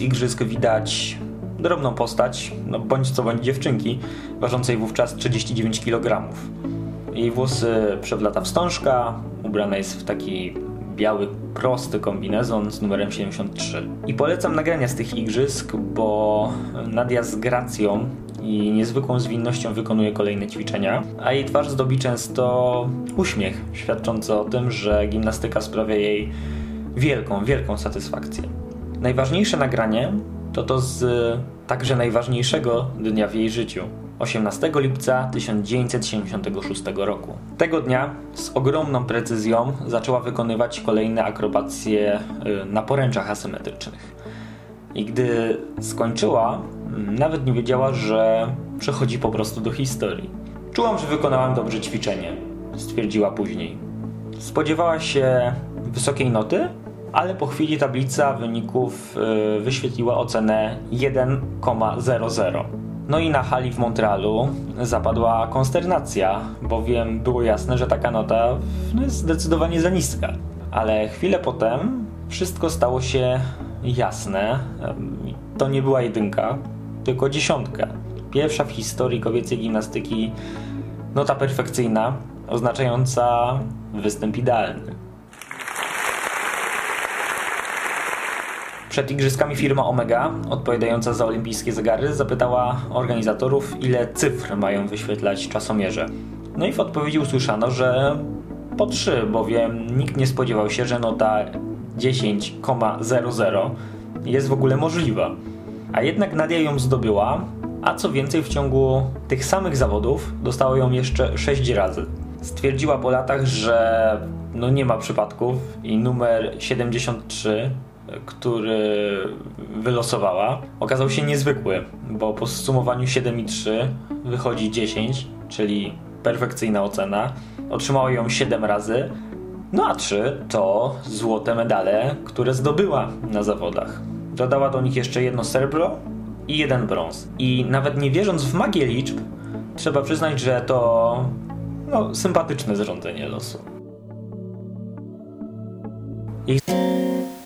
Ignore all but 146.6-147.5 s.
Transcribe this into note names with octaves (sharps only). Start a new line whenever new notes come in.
F#3 A#3 C4